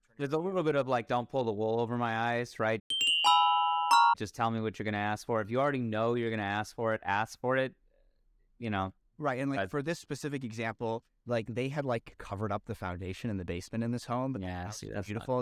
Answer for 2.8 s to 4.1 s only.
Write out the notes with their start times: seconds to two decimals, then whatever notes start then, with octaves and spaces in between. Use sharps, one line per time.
2.90 G7
3.01 F7
3.07 F#7
3.24 G#5 B5 E6
3.91 A#5 C#6 F6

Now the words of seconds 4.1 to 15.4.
Just tell me what you're going to ask for. If you already know you're going to ask for it, ask for it. You know, Right, and like for this specific example, like they had like covered up the foundation in the basement in this home, but Yeah, see, that's beautiful.